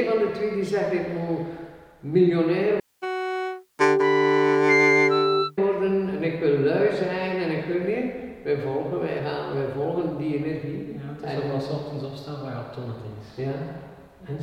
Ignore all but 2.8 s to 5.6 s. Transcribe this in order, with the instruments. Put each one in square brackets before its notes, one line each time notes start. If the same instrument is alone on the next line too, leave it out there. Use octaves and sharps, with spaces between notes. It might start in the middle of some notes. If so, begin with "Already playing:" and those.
[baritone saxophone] F#4
[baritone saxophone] D3 [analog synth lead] G4
[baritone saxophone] D3 [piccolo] B5
[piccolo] C7
E6